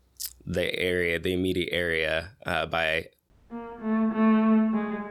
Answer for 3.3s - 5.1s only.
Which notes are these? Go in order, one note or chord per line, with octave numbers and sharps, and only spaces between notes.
A#3
A3
A3
G#3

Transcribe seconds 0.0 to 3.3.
the area, the immediate area, uh, by